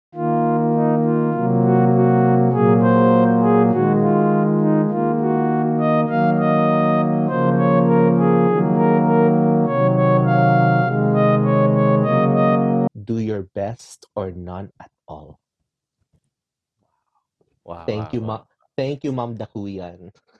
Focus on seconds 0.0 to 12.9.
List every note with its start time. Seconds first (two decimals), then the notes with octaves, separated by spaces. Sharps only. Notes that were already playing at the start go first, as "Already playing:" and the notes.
0.14 D#3 A#3 F4
0.74 D#4
1.04 F4
1.34 C3 F#3 A#3
1.63 F#4
1.93 F#4
2.52 A#2 F#3 A#3 G#4
2.82 C5
3.42 G#4
3.71 D#3 G#3 F#4
4.01 F4
4.61 D#4
4.90 D#3 A#3 F4
5.20 F#4
5.80 D#5
6.09 D#3 F#3 A#3 F5
6.39 D#5
7.28 C#3 F3 A#3 C5
7.58 C#5
7.87 A#4
8.17 G#4
8.47 D#3 F#3 A#3
8.77 A#4
9.06 A#4
9.66 C3 D#3 F#3 C#5
9.96 C#5
10.26 F5
10.85 C3 D#3 G#3
11.14 D#5
11.44 C#5
11.74 C#5
12.03 C#3 F#3 A#3 D#5
12.34 D#5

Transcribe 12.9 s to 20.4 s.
Do your best or none at all. Wow, Thank wow, you, ma. Thank you, Ma'am Dakuyan.